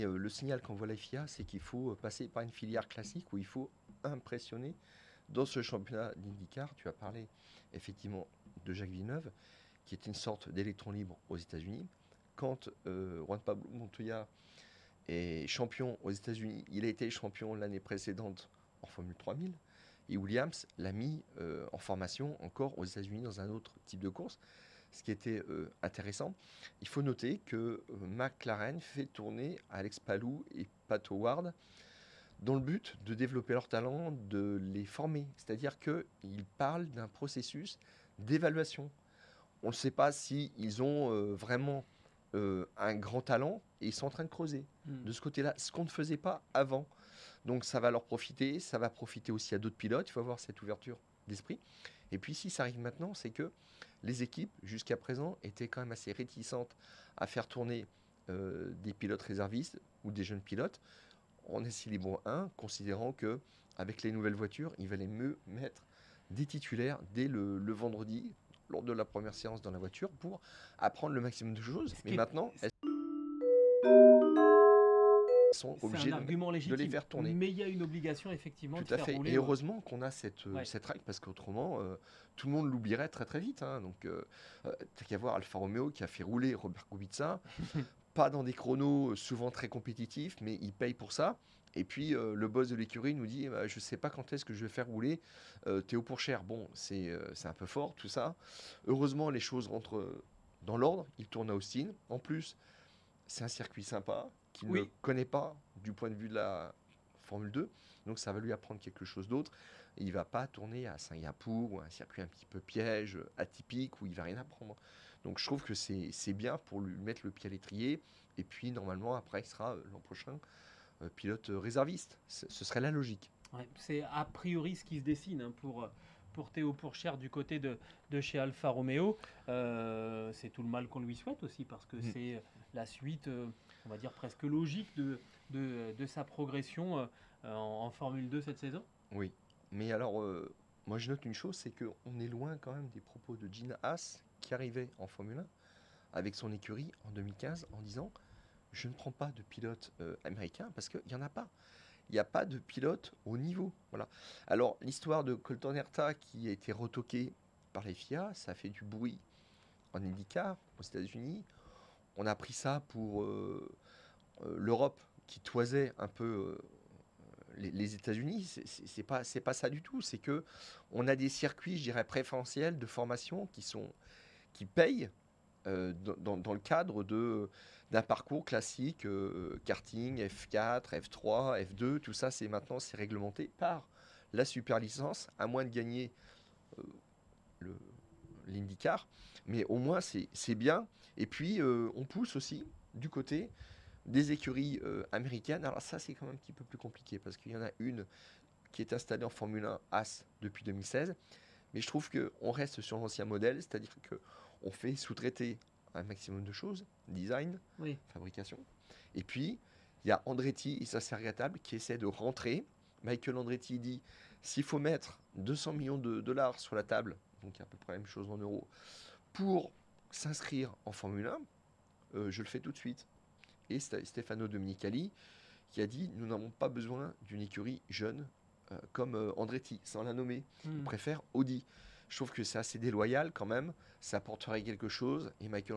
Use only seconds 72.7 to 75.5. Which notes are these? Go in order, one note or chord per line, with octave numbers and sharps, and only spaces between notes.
D4 E4
B4
B3 F#4 G4 D#5 A#5
D#4
G#4 E5 F#5 C6 E6
B4